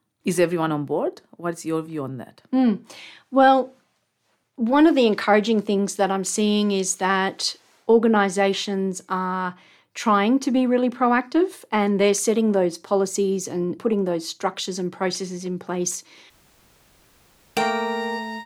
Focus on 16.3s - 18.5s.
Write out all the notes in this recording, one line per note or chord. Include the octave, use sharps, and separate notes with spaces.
A3 A#3 A#4 G5 A#5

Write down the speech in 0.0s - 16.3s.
Is everyone on board? What's your view on that? Mm. Well, one of the encouraging things that I'm seeing is that organizations are trying to be really proactive and they're setting those policies and putting those structures and processes in place